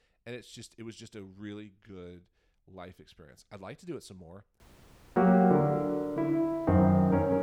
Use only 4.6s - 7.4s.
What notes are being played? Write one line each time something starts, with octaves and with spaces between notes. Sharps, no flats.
F#3 A#3 F#4 G4
D3 A#4
E4
F#2 D#3 C4
C#4 A#4